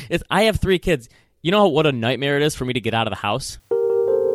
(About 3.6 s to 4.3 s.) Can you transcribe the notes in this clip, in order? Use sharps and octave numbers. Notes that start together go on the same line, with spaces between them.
G4 A#4
G4 A#4
A4 C5